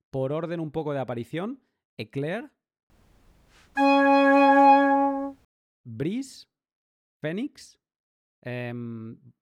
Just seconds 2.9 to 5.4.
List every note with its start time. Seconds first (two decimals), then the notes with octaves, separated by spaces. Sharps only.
3.77 C#4 G#5